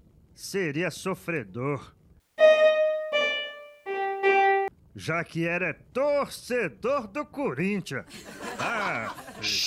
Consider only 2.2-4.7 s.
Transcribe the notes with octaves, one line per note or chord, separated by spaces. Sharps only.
D#5
D5
G4
G4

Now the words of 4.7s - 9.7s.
já que era torcedor do Corinthians. Ah!